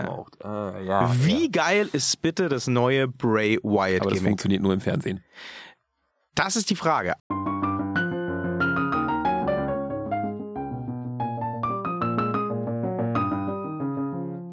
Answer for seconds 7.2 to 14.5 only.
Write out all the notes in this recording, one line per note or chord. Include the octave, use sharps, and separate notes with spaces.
G2 C6
G2 C#6
G2 D6
G2
F3 F#6
F3
F#2
F3
C#3 F6
C#3 D#6
D#2 D#6
D#2 A#5
F#3 G#5
C#2
D5
C#2
C#5
C#2
G#2 C#5
G#2
F5
G#3
G#3
C#2 G5
B2
B2
B2
A#2 G#5
A#2 A5
A#2
D6
G3
F3 D#6
A#2 E6
G#3 E6
G#3 D#6
A#2
A#2
F#3
A#2
G2 D#6
G2
G3
D#3
C#3
C#3
F3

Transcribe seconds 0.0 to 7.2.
gebraucht. Ah, ja, Wie Ja. geil ist bitte das neue Bray Wyatt Aber das Gimmick? funktioniert nur im Fernsehen. Das ist die Frage.